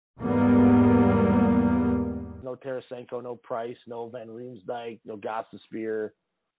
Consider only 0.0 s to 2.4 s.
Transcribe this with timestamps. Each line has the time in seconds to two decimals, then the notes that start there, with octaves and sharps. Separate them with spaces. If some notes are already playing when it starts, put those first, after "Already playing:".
0.19 E2 G#2 G3 A#3 B3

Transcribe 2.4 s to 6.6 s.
No Tarasenko, no Price, no Van Riemsdyk, no Gossespierre,